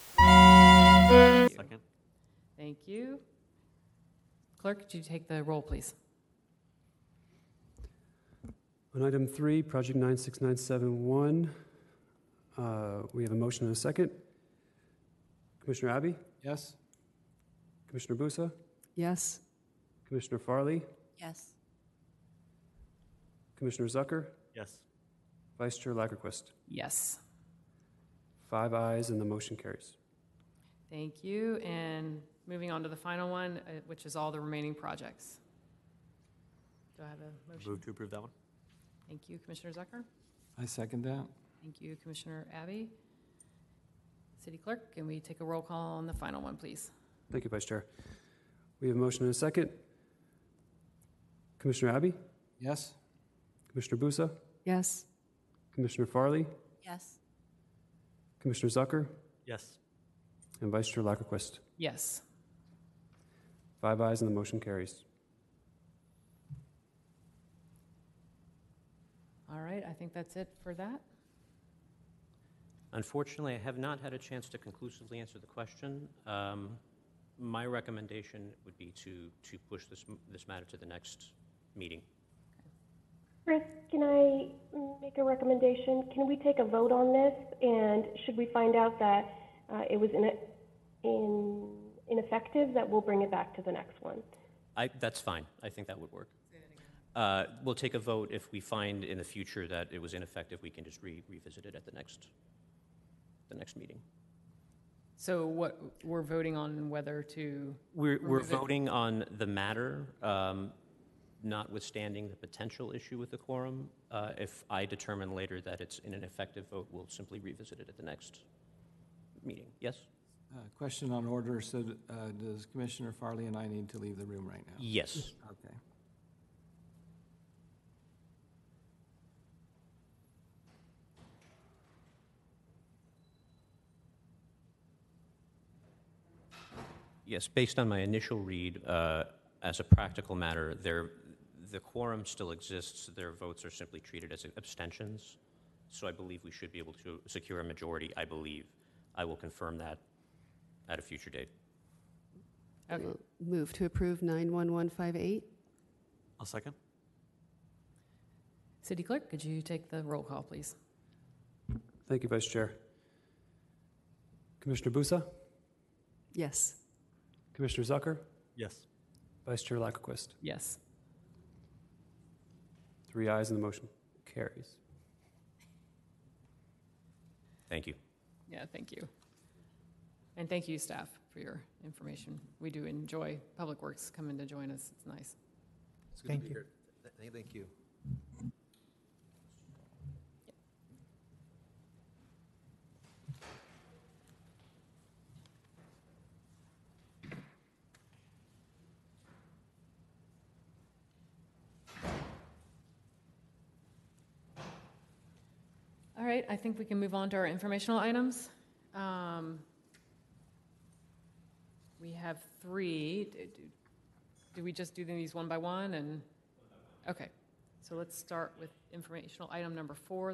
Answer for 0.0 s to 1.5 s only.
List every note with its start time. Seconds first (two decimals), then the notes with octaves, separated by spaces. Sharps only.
0.19 D#2 F#3 F5 B5
1.10 B3 B4